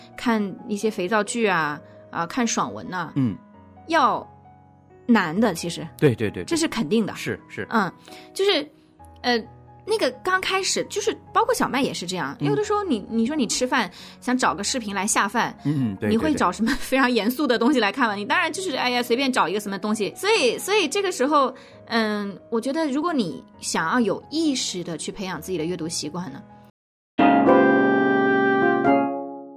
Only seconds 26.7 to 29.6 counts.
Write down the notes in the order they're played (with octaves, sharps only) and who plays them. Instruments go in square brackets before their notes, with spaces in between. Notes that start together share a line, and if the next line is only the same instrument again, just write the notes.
[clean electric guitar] A#2 C#3 G#3 [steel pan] D#4 D#6 [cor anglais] F5
[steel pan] F4 B4 C5 [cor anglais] G4
[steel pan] F4
C#4 G#4 F5